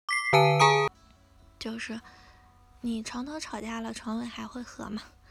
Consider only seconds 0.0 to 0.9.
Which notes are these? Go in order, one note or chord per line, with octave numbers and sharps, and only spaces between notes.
D6 B6 C7
D3 B4 G#5 A5 D#7
G#4 G#5 A#5 D#6 D7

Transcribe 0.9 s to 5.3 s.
就是你床头吵架了，床尾还会和吗？